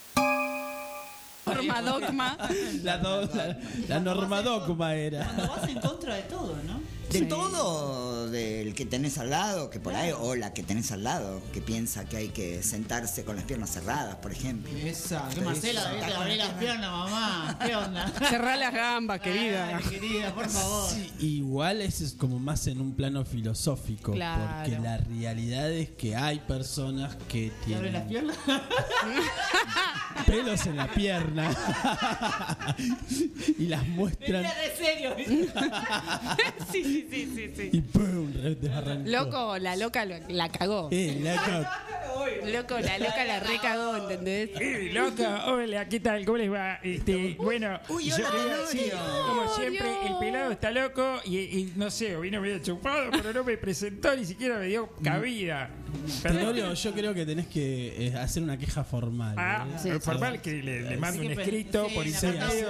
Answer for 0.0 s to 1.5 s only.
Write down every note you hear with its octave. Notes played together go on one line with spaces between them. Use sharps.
C4 D5 G#5 C6 D6 D#6 D7 D#7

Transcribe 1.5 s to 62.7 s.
Norma Dogma. La, do- la, la norma dogma era. Cuando vas en contra de todo, ¿no? De todo, del que tenés al lado, que por ahí, o la que tenés al lado, que piensa que hay que sentarse con las piernas cerradas, por ejemplo. Esa. Que Marcela, vete a abrir las piernas, mamá. ¿Qué onda? Cerrá las gambas, querida. Ay, querida, por favor. Sí, igual eso es como más en un plano filosófico. Claro. Porque la realidad es que hay personas que ¿Te abren las tienen piernas? pelos en la pierna y las muestran de serio. sí, sí, sí, sí, sí. y ¡pum! Loco, la loca lo- la cagó. Eh, loco. Loco, la loca la recagó, ¿entendés? Eh, loca, hola, ¿qué tal? ¿Cómo les va? Este, bueno, Uy, yo hola, quería- Tenorio. sí, como siempre, el pelado está loco y, y no sé, vino medio chupado, pero no me presentó, ni siquiera me dio cabida. Perdón. Tenorio, yo creo que tenés que eh, hacer una queja formal. Ah, ¿eh? Sí, sí. formal que le, le mando un Sí, que- escrito sí, por intermedio.